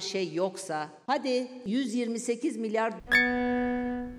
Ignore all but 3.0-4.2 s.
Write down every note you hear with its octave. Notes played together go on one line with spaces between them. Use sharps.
B3 G#6 A6 C#7